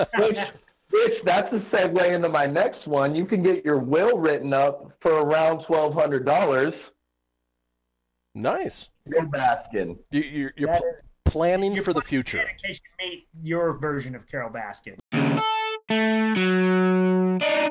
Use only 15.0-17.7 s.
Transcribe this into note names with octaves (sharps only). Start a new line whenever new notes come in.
D#2 C#3
A4
A3
F#3
D4 D#4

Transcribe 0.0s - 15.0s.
which, which that's a segue into my next one. You can get your will written up for around twelve hundred dollars. nice. Carole Baskin. You, you're you're That pl- is- planning for the future. in case you meet your version of Carole Baskin.